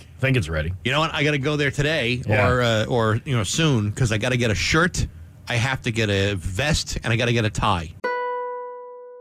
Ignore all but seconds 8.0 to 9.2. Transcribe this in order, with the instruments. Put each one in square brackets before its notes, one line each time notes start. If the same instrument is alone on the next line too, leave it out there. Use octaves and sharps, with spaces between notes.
[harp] B4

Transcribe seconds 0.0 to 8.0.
I think it's ready. You know what? I got to go there today Yeah. or uh, or you know soon because I got to get a shirt. I have to get a vest and I got to get a tie.